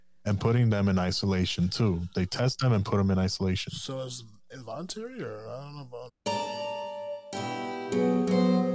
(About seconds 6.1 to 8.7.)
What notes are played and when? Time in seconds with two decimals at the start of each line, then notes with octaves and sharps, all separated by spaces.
6.26 D5 A5 A#5
7.33 B2 E4 G4
7.92 F#3 B3 G#4
8.27 F#3 B3 C5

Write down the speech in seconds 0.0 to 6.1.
and putting them in isolation too. They test them and put them in isolation. So it's involuntary, or I don't know about.